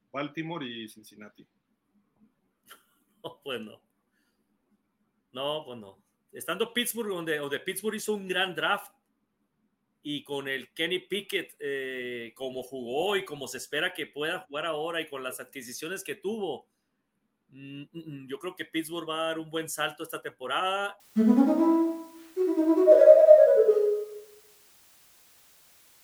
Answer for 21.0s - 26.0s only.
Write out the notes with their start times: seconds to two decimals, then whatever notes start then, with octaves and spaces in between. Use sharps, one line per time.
21.15 A3
21.26 B3
21.35 C#4
21.46 D#4
21.56 E4
22.36 F#4
22.46 E4
22.55 D#4
22.66 E4
22.76 F#4
22.86 D#5
22.92 B4
22.96 C#5
23.05 D#5
23.16 E5
23.25 D#5
23.36 C#5
23.46 B4
23.55 A4
23.66 G#4